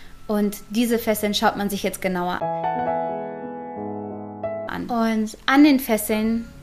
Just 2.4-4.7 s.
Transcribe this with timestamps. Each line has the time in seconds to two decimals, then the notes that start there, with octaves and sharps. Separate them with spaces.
2.41 E3 E5 G#5
2.64 F#5 A5
2.75 B3 F#5
2.86 E5 G#5
3.09 G#3
3.42 B3
3.76 G#2
4.11 G#3
4.43 E5